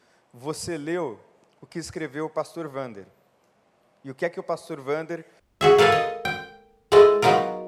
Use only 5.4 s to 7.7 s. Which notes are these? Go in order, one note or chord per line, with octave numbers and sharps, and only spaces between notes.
F#4 G#4 E5
A#3 A4 B4 F5 G#5
D#5
G5
G#3 A3 E4 B4 D#5 A5
F#3 B3 D#4 F4 A#4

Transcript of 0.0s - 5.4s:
você leu o que escreveu o pastor Vander. E o que é que o pastor Vander